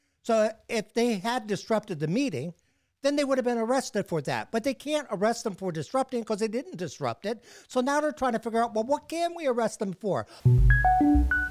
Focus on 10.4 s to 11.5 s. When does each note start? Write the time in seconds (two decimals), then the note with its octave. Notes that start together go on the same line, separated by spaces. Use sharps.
10.46 B2
10.58 G1
10.70 G#6
10.85 F#5
11.01 D4
11.15 B1
11.31 F#6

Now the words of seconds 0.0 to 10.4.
So if they had disrupted the meeting, then they would have been arrested for that. But they can't arrest them for disrupting because they didn't disrupt it. So now they're trying to figure out, well, what can we arrest them for?